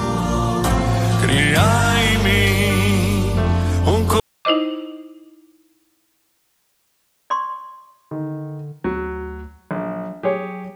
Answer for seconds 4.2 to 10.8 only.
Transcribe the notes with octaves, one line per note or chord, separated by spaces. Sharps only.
D#4 E4 C5 D#5 D6
D5 C6 C#6
D3 D#3
D2 F#3
A#1 F#3
F#3 G4 G#4 C#5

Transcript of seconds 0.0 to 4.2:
Cria